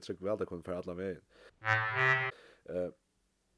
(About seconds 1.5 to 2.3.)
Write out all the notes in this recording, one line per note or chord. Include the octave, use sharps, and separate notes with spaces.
A2
C3